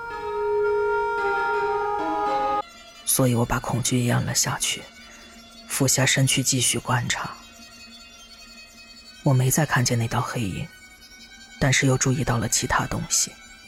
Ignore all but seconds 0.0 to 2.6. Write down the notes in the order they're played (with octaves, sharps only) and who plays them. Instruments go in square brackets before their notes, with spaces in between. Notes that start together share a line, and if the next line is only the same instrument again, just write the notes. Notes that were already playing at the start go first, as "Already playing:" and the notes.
Already playing: [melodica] A#4
[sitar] G#4
[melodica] A#4
[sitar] G4
G#4
G4
[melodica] G#4
[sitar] D#4
C4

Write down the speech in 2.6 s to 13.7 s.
所以我把恐惧咽了下去，俯下身去继续观察。我没再看见那道黑影。但是又注意到了其他东西，